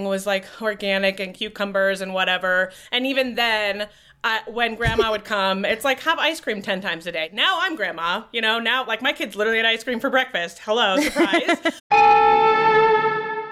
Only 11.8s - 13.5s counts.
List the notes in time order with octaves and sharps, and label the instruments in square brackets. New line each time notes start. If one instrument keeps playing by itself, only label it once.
[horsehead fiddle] A4 [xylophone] G#5 D#7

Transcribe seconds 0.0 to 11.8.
was like organic and cucumbers and whatever. And even then, When grandma would come, it's like have ice cream 10 times a day. Now I'm grandma, you know, now like my kids literally had ice cream for breakfast. Hello, surprise.